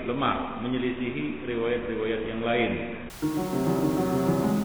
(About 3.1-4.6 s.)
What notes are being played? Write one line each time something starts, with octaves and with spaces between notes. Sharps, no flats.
D#3
F#3
C3
E2
D#3
F#3
C3
E2
G#3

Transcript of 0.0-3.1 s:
lemah, menyelisihi riwayat-riwayat yang lain